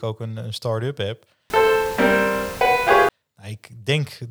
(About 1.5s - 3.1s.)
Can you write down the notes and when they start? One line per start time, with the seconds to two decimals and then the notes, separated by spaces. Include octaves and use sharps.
1.54 A4 C5
1.98 G3 C4 A#4 C5
2.61 B4 F#5
2.87 F4 G4 G#4 B4 C#5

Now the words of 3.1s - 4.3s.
Nou, ik denk